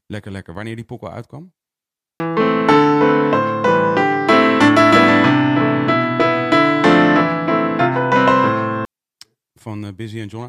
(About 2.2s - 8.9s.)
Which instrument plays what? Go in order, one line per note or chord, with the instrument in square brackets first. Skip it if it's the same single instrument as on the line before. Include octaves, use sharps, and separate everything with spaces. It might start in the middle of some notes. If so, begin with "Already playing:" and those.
Already playing: [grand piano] E3
A3 C4
D3 A4
A3 C4 B4
A2 C5
E3 G3 B4
D3 G4
A3 C4 E4
A2 D4
E4
G3 E4
B3
D4
C3 D4
E3 A3 E4
B2 E4
B3 E4
D3 E4
F3 A3 C4 D4
E3 E4
A3 C4 E4
C3 F4
B4
G3 C4 B4
C5
A2